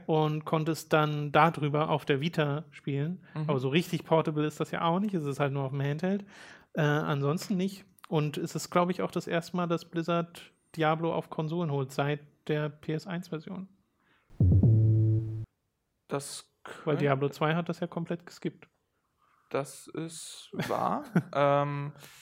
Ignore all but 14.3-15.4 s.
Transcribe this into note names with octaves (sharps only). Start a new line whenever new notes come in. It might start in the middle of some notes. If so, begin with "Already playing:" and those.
F2
F#2
A2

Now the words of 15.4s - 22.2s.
Das, Weil Diablo 2 hat das ja komplett geskippt. Das ist wahr. ähm,